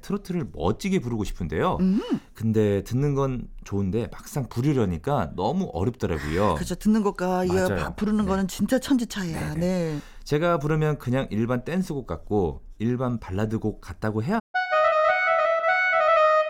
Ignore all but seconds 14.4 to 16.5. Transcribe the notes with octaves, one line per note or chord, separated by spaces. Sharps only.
F#5
D#5
E5
D#5
E5
F#5
E5
D#5
E5
E5
F#5
E5
D#5
E5
D#5